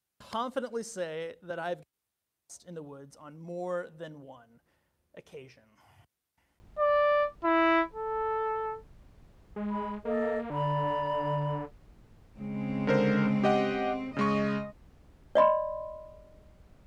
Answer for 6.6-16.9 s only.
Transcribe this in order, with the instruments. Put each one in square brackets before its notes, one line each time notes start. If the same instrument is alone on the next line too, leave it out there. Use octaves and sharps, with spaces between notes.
[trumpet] D5
E4
A4
[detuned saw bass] G#3
[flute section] B5
[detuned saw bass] A#3 [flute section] A4 D#5
[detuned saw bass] D3 [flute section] D5 A#5 B5
[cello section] C#3 G#3 C4
[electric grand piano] D3 A#4 C5
G4 D#5 F#5
[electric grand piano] C#3 G#3 C#6 [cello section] D#5
[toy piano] D5 D#5 B5 C6